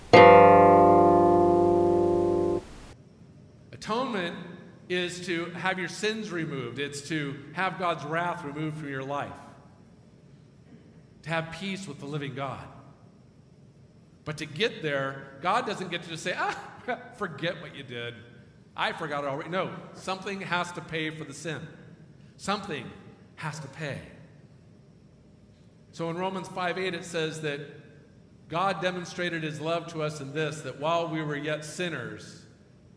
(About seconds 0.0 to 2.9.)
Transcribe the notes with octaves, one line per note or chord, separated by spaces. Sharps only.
G2 F3